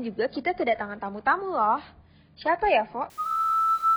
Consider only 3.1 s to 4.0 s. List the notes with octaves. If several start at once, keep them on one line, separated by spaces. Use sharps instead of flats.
D#6
E6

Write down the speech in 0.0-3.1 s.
juga kita kedatangan tamu-tamu loh. Siapa ya, Fo,